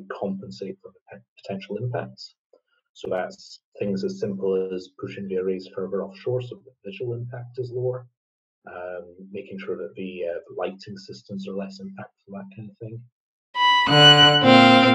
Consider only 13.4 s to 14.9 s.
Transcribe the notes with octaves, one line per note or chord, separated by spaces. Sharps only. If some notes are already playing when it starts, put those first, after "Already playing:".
B5
D3 F#6
A#2 C4 F5